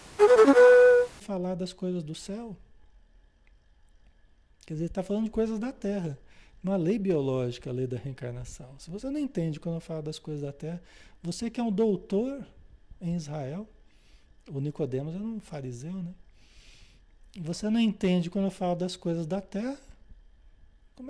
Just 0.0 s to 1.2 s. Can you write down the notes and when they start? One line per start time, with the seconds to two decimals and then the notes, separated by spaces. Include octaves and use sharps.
0.20 G#4
0.28 B4
0.37 A4
0.46 C#4
0.55 B4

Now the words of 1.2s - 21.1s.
falar das coisas do céu? Quer dizer, está falando de coisas da terra, uma lei biológica, a lei da reencarnação. Se você não entende quando eu falo das coisas da terra, você que é um doutor em Israel, o Nicodemos era um fariseu, né? Você não entende quando eu falo das coisas da terra, como